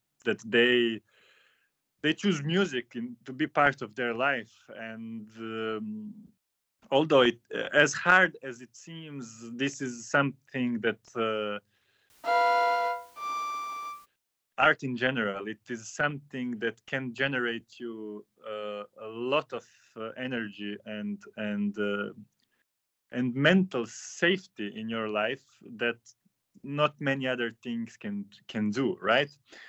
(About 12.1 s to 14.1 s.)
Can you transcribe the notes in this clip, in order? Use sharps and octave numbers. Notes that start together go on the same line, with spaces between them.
B4 F5
D6